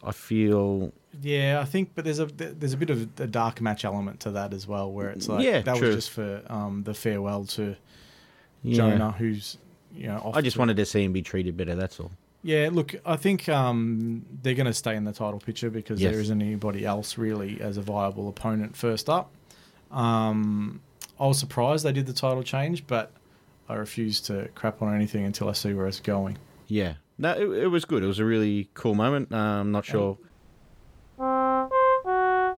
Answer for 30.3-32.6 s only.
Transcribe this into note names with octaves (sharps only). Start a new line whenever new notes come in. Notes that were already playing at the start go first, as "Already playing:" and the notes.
C4
C5
F#4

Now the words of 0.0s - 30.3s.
I feel Yeah, I think, but there's a there's a bit of a dark match element to that as well, where it's like Yeah, that true. was just for um, the farewell to yeah. Jonah, who's you know. I just to- wanted to see him be treated better. That's all. Yeah, look, I think um, they're going to stay in the title picture because Yes. there isn't anybody else really as a viable opponent first up. Um, I was surprised they did the title change, but I refuse to crap on anything until I see where it's going. Yeah, no, it, it was good. It was a really cool moment. Uh, I'm not sure.